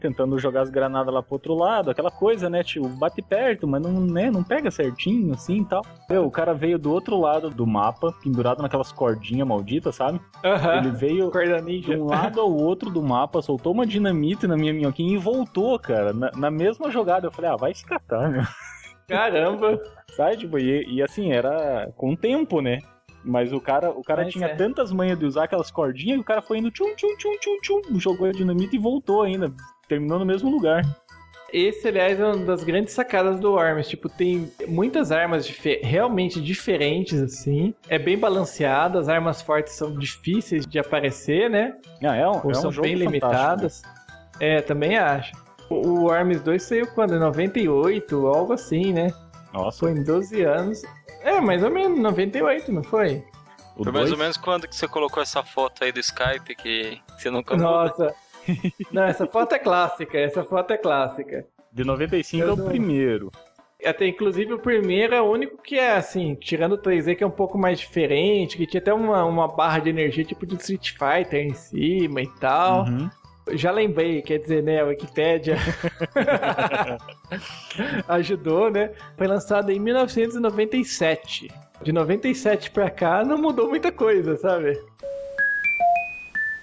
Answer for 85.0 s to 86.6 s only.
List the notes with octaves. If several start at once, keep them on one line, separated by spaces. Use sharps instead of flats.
C#5
G#6
D7
F5
D#7
A6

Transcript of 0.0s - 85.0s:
Tentando jogar as granadas lá pro outro lado, aquela coisa, né? Tipo, bate perto, mas não, né, não pega certinho, assim e tal. Meu, o cara veio do outro lado do mapa, pendurado naquelas cordinhas malditas, sabe? Aham. Ele veio de um lado ao outro do mapa, soltou uma dinamite na minha minhoquinha e voltou, cara, na, na mesma jogada. Eu falei, ah, vai se catar, meu. Caramba! Sabe, tipo, e, e assim, era com tempo, né? Mas o cara, o cara Mas tinha é. tantas manhas de usar aquelas cordinhas que o cara foi indo tchum, tchum, tchum, tchum, tchum, jogou a dinamite e voltou ainda. Terminou no mesmo lugar. Esse, aliás, é uma das grandes sacadas do Worms. Tipo, tem muitas armas realmente diferentes, assim. É bem balanceado, as armas fortes são difíceis de aparecer, né? Ah, é um, Ou é um são jogo bem né? limitadas. É, também acho. O o Worms 2 saiu quando? Em 98, algo assim, né? Nossa, Foi em 12 anos. É, mais ou menos, 98, não foi? o Foi mais dois- ou menos quando que você colocou essa foto aí do Skype que você nunca. Nossa. Não, essa foto é clássica, essa foto é clássica. De 95 é o não- primeiro. Até, inclusive, o primeiro é o único que é, assim, tirando o 3D, que é um pouco mais diferente, que tinha até uma, uma barra de energia tipo de Street Fighter em cima e tal. Uhum. Já lembrei, quer dizer, né, a Wikipédia ajudou, né? Foi lançado em 1997. De 97 pra cá não mudou muita coisa, sabe?